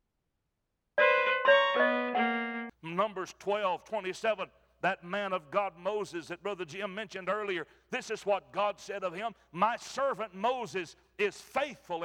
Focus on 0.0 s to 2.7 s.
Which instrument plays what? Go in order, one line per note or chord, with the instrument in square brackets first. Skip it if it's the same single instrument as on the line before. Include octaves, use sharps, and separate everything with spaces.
[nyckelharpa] B4 C5 [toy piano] D5
[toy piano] C#5 C6 [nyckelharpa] A#5 C#6
[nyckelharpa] B3 [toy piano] B4 D#5
[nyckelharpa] A#3 [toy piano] F#5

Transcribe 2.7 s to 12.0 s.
Numbers 12, 27 that man of God Moses that Brother Jim mentioned earlier, this is what God said of him My servant Moses is faithful